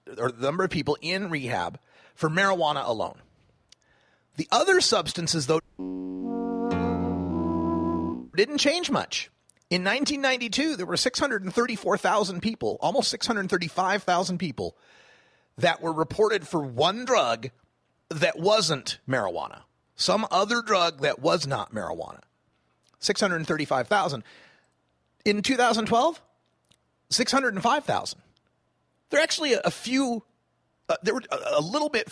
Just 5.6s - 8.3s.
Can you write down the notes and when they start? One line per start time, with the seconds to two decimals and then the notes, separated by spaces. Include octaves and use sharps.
5.79 F#2
6.20 A#3
6.71 F2
7.29 B1 E4